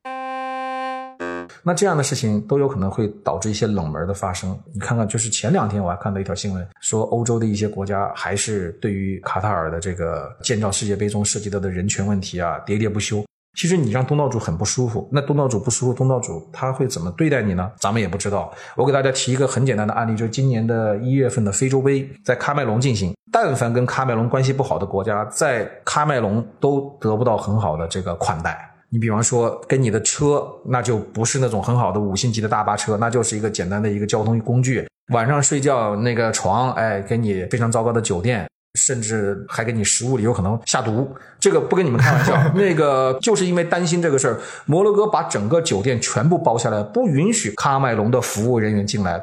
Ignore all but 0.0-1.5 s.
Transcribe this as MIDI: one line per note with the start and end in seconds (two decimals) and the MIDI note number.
0.06 1.12 60
1.20 1.41 41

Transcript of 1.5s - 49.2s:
那这样的事情都有可能会导致一些冷门的发生。你看看，就是前两天我还看到一条新闻，说欧洲的一些国家还是对于卡塔尔的这个建造世界杯中涉及到的人权问题啊喋喋不休。其实你让东道主很不舒服，那东道主不舒服，东道主他会怎么对待你呢？咱们也不知道。我给大家提一个很简单的案例，就是今年的一月份的非洲杯在喀麦隆进行。但凡跟喀麦隆关系不好的国家，在喀麦隆都得不到很好的这个款待。你比方说，跟你的车，那就不是那种很好的五星级的大巴车，那就是一个简单的一个交通工具。晚上睡觉那个床，哎，给你非常糟糕的酒店，甚至还给你食物里有可能下毒。这个不跟你们开玩笑， 那个就是因为担心这个事儿，摩洛哥把整个酒店全部包下来，不允许喀麦隆的服务人员进来。